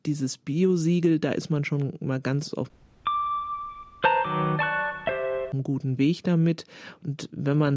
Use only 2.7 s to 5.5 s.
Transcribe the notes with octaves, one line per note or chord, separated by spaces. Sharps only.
D6
B4 C5 A5 A#5
D#3 F#3 B4 D6
D5 A5 C#6 F#6
G4 C5 E5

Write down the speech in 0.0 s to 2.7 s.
dieses Bio-Siegel, da ist man schon mal ganz auf